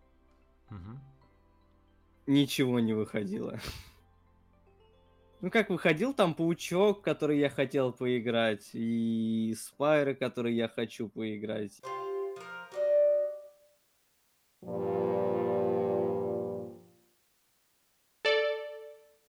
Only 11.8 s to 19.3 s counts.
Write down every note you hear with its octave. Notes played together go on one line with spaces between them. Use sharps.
F4 G4 C5
F3 A#4
F#4 D5 D#5
G2 A#2 F3 G3
A4 D5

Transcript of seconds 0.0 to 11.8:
Мгм. ничего не выходило. Ну, как выходил там Паучок, который я хотел поиграть, и Спайры, который я хочу поиграть,